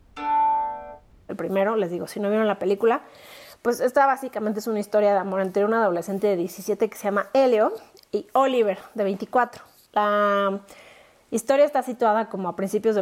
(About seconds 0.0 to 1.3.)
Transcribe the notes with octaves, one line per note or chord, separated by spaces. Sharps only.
A3 B3 D4 D5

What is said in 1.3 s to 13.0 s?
primero, les digo, si no vieron la película, pues esta básicamente es una historia de amor entre un adolescente de 17 que se llama Helio y Oliver, de 24. La historia está situada como a principios de